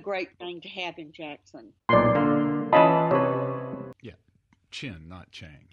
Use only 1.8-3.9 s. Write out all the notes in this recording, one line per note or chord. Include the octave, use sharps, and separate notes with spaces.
B1 A#2 D5 C6
D3 A#3
E3 C#4 F4 D#5 A5 B5
C3 B4 C#5